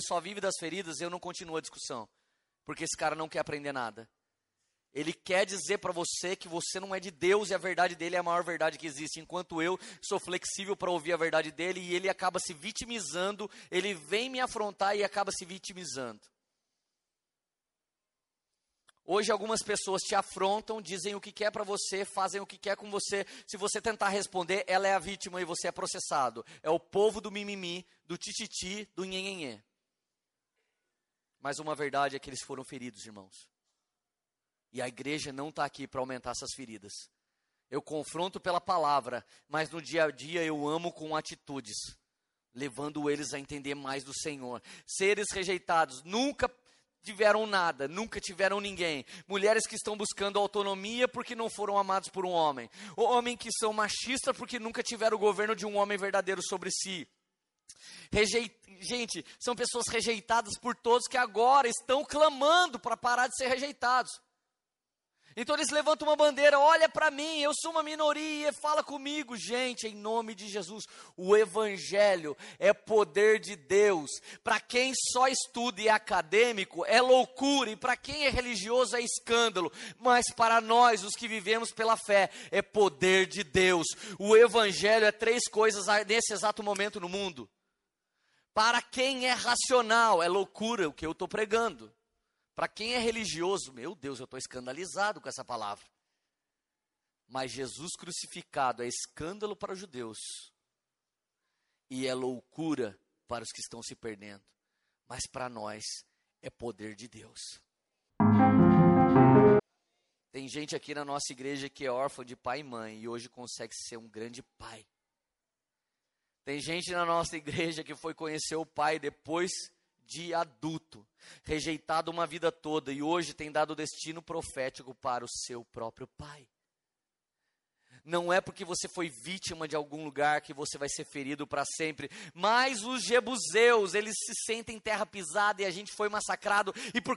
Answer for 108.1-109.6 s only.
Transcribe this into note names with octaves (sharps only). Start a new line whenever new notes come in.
G#2
C4
F3
F3
C4
C3
G#3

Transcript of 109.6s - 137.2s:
Tem gente aqui na nossa igreja que é órfã de pai e mãe e hoje consegue ser um grande pai. Tem gente na nossa igreja que foi conhecer o pai depois de adulto, rejeitado uma vida toda e hoje tem dado destino profético para o seu próprio pai. Não é porque você foi vítima de algum lugar que você vai ser ferido para sempre. Mas os jebuseus, eles se sentem terra pisada e a gente foi massacrado e por